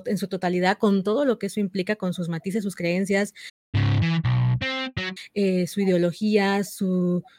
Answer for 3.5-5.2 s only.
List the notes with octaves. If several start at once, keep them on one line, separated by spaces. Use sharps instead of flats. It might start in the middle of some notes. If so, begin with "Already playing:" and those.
G#2 C#3
E3
B1
C4
F#3